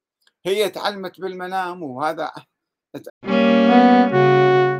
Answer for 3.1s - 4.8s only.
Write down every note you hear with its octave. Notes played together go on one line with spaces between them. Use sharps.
G3 A#3 C#4
B3
C#3 F#4